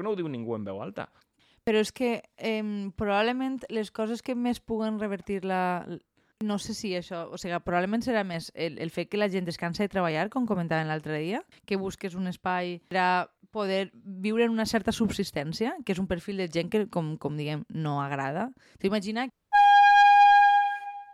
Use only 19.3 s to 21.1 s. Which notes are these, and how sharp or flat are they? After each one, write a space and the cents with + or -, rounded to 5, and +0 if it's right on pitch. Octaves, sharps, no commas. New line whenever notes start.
G#5 -35